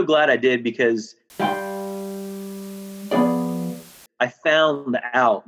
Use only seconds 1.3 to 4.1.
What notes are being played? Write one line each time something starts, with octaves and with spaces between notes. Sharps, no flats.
G3 F5 G5 C6
F3 B3 G#4 D5